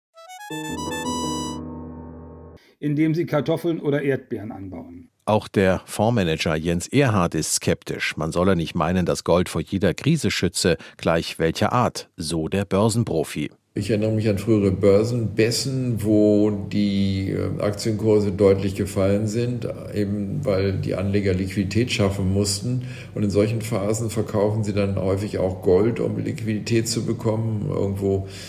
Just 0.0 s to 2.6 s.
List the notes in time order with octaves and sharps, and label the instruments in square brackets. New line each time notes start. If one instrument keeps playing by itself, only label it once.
[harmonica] E5
F#5
G#5
[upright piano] D#3 [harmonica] A5
[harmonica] A5
[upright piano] E1
[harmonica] B5
[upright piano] E2 [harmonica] A5
[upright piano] E1 [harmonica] B5
[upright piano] D#3